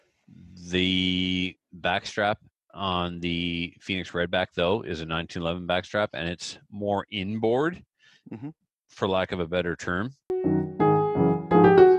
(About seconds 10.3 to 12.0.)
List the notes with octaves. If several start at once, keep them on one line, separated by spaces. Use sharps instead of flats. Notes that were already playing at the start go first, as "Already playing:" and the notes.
Already playing: F#4
F#2 D#3
G#2 D#3 G#4
F#2 C#3 E3
G#2 F3 G#4
G4
F#4